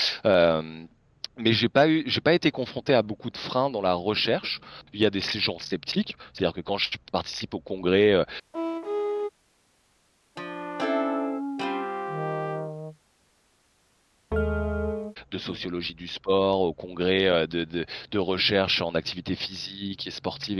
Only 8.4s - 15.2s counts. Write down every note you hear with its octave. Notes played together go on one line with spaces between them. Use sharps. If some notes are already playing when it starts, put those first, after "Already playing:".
E4
G#4
F3 D4
C4 C#4 E4 A4
G3 C4 F4 G4
D#3
D#2 G#3 A3 F6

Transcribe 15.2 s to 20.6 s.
de sociologie du sport, au congrès de, de, de recherche en activité physique et sportive